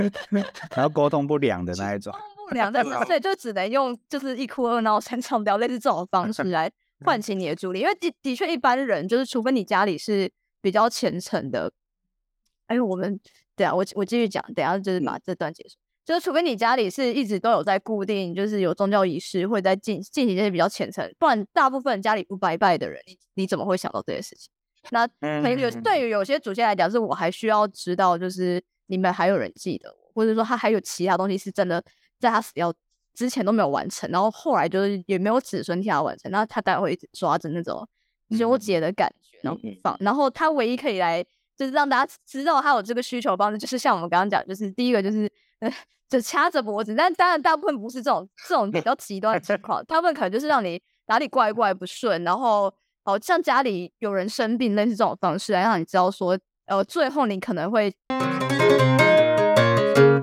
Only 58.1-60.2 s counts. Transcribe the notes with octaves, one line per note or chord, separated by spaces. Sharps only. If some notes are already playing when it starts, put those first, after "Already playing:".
Already playing: C4
D#3 F#3
C3 C4
C#4
F3 G#3 D#4
C#4
C3 C4
F3 G#3 D#4
A#2
G#3
A#2 C#4
G#3
C#3 A#3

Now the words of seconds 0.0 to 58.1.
然后沟通不良的那一种。沟通不良，但是所以就只能用就是一哭二闹三上吊类似这种方式来唤起你的注意力，因为的的确一般人就是除非你家里是比较虔诚的，哎，我们对啊，我我继续讲，等下就是把这段结束。就是除非你家里是一直都有在固定，就是有宗教仪式，或者在进进行这些比较虔诚，不然大部分家里不拜拜的人，你你怎么会想到这些事情？那可能有对于有些祖先来讲，是我还需要知道，就是你们还有人记得我，或者说他还有其他东西是真的在他死掉之前都没有完成，然后后来就是也没有子孙替他完成，那他待会一直抓着那种纠结的感觉，然后不放。然后他唯一可以来就是让大家知道他有这个需求的方式，就是像我们刚刚讲，就是第一个就是呃就掐着脖子，但当然大部分不是这种这种比较极端的情况， 他们可能就是让你哪里怪怪不顺，然后好像家里有人生病，类似这种方式来让你知道说，呃，最后你可能会